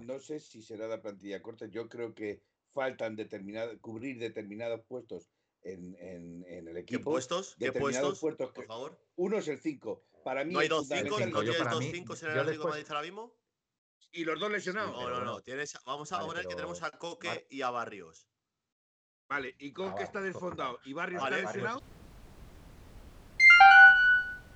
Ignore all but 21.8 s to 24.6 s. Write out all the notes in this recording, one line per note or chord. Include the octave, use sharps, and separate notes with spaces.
C7
F6
G5
F#6